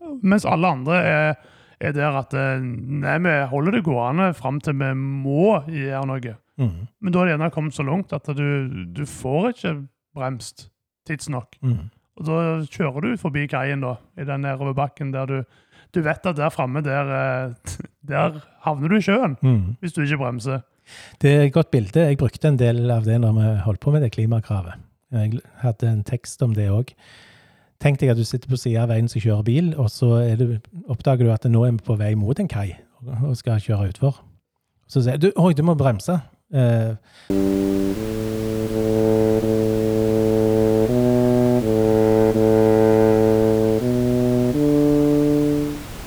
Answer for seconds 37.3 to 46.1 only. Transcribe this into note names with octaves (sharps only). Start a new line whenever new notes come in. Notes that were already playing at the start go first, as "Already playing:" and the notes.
Already playing: G2
A2
A2
A2
B2
A2
A2
B2
D3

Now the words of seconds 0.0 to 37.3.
mens alle andre er er der at eh, nei, vi holder det gående fram til vi må gjøre noe. Mm. Men da er det gjerne kommet så langt at du, du får ikke bremst tidsnok. Mm. Og da kjører du forbi kaien da, i den nedoverbakken der du, du vet at der framme, der, eh, der havner du i sjøen Mm. hvis du ikke bremser. Det er et godt bilde. Jeg brukte en del av det når vi holdt på med det klimakravet. Jeg hadde en tekst om det òg. Tenk deg at du sitter på sida av veien som kjører bil, og så du, oppdager du at nå er vi på vei mot en kai og skal kjøre utfor. Så sier du oi, du må bremse. Eh,